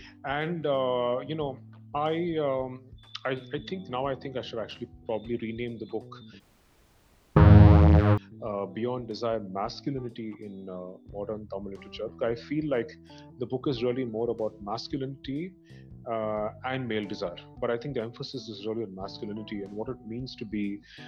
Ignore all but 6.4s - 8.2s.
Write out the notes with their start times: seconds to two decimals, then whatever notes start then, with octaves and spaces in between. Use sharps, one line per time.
7.36 E2 G#2 D#3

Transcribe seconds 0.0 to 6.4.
and uh, you know I um, I, I, think now I think I should actually probably rename the book